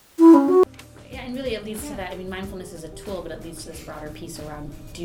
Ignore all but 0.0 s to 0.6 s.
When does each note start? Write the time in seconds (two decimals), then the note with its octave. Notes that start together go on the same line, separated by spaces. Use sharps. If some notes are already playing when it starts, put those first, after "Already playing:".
0.19 E4
0.34 C#4
0.48 F#4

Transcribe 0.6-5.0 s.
Yeah, and really it leads to that. I mean, mindfulness is a tool, but it leads to this broader piece around do